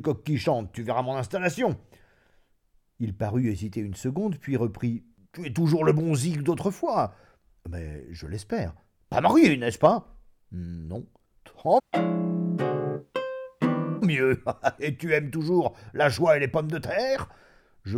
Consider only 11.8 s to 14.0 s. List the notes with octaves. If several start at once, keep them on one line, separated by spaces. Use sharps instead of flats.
F3 G#3 D4 E4 C#5 F5
C#2 B2 D3 F#4 G#4 C5
C5
D#3 E3 G3 B3 C4 D4